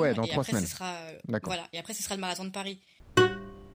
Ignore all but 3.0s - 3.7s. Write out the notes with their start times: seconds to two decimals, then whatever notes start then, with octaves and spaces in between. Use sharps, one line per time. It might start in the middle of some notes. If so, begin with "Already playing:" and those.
3.17 F#4